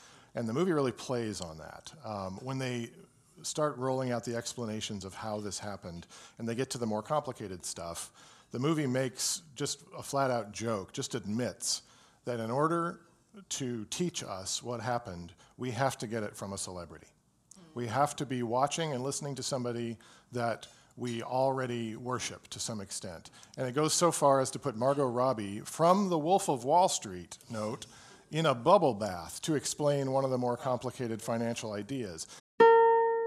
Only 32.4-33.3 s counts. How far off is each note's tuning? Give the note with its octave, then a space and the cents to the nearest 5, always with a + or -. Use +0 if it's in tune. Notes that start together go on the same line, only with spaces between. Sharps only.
A#4 -30